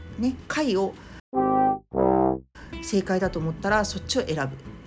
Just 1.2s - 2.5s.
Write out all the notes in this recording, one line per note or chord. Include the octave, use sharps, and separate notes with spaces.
G#1 C4 G4
C2